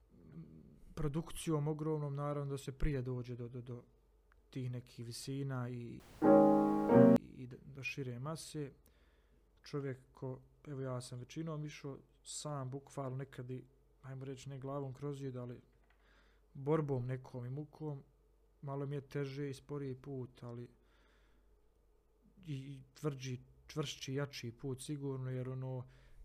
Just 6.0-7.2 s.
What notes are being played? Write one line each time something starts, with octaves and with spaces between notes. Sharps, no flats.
D#3 G#3 C#4
C3 F#3 A#3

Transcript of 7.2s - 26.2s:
i do- šire mase. Čovjek ko, evo ja sam većinom išao sam, bukvalno nekad i, ajmo reći, ne glavom kroz ali borbom nekom i mukom, malo mi je teže i sporiji put, ali i, tvrđi, čvršći, jači put sigurno, jer ono,